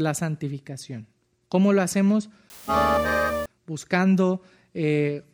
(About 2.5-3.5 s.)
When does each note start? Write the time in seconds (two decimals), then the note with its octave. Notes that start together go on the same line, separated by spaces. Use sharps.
2.68 D#2 A3 C#4 G#4 D5
3.04 G#4 C5 D#5